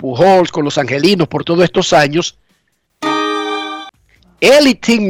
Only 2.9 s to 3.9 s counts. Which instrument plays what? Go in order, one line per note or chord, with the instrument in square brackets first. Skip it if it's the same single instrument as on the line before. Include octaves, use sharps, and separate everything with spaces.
[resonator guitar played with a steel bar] D#4 G#5 [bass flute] G#4 [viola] G5 D6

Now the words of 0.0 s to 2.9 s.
Pujols, con los angelinos por todos estos años,